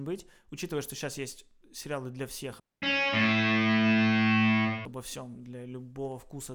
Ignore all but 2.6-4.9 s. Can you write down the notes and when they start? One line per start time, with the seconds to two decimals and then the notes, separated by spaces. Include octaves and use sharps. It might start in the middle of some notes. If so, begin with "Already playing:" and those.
2.83 C#4
3.13 A2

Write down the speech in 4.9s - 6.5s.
обо всем, для любого вкуса,